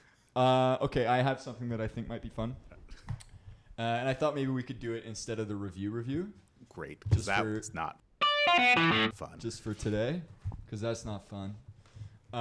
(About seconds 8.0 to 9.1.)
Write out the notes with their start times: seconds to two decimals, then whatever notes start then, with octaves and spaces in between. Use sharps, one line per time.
8.22 D5
8.47 F4
8.59 B3
8.77 E3
8.92 A2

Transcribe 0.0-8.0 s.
Uh, okay, I have something that I think might be fun. Uh, and I thought maybe we could do it instead of the review review, great because Just that for- was not